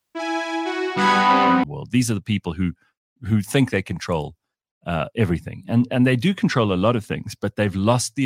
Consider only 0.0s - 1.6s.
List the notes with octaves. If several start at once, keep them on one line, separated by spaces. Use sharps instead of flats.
E4 G#5
F#4
G2 B3 F#5 B5 G#6
C4